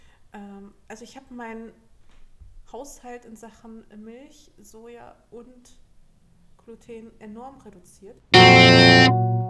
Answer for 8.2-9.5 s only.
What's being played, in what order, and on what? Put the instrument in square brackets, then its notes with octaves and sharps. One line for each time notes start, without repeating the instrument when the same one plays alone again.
[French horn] F2 [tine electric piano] A#2 [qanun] F#3 [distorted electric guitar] C4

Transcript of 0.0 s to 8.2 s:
Ähm, also ich habe meinen Haushalt in Sachen Milch, Soja und Gluten enorm reduziert.